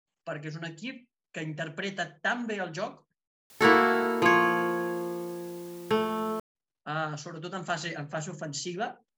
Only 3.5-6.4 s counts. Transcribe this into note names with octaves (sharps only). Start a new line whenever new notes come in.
A#3 E4 F#4 A4
F3 C#5
A3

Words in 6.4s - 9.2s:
eh, sobretot en fase, en fase ofensiva,